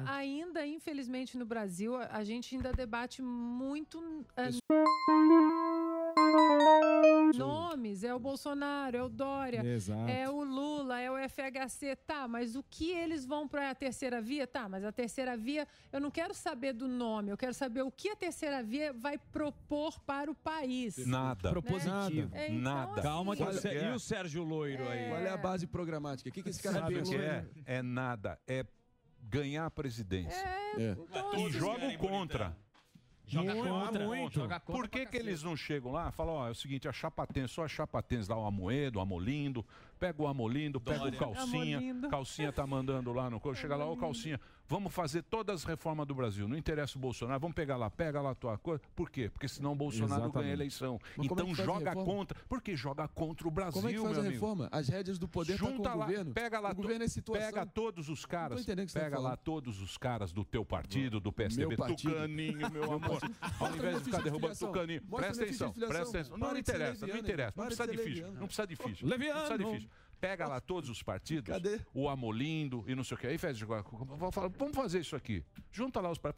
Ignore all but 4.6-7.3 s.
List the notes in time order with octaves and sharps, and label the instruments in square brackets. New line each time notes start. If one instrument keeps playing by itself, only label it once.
[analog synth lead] D#4
[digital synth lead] C6
[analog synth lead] D#4
E4
D#4
E4
[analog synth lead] D#4 [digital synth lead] C6
[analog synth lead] D#4 [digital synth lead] B5
[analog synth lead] D4
[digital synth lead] A#5
[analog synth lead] D#4
[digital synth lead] E5
D#5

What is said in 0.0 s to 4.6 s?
ainda, infelizmente, no Brasil, a gente ainda debate muito Pessoas.